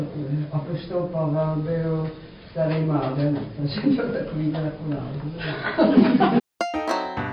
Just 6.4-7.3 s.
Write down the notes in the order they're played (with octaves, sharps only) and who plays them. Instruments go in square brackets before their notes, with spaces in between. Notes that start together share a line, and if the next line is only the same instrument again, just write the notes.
[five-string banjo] F5
[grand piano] D#4 A4 G5
[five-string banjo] F#3 C4 E4
[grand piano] G2 B2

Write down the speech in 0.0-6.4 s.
apoštol Pavel byl starý mládenec, takže to takový jako